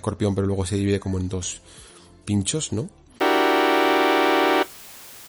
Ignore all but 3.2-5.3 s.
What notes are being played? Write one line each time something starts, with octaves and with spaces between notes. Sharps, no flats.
D4 E4 F#4 G4 A#4